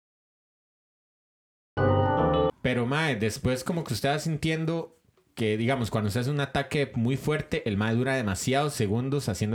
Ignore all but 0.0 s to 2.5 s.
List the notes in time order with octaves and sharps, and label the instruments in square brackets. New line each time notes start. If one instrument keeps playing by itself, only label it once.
[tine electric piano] G1 C3 F#6 [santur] G#3 B3 C4
[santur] A#5
D4
[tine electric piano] D#2 D3 E3 [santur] A#4 D5
[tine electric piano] A4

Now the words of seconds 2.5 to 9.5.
Pero, mae, después como que usted va sintiendo que, digamos, cuando usted hace un ataque muy fuerte, el mae dura demasiados segundos haciendo